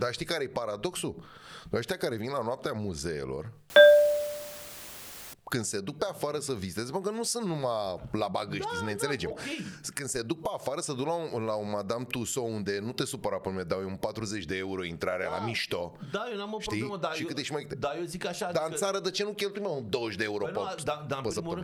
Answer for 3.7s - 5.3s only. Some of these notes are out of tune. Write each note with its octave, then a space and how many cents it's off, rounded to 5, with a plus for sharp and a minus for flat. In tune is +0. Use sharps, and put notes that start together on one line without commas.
D5 +10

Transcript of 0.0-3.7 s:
Dar știi care e paradoxul? Ăștia care vin la noaptea muzeelor,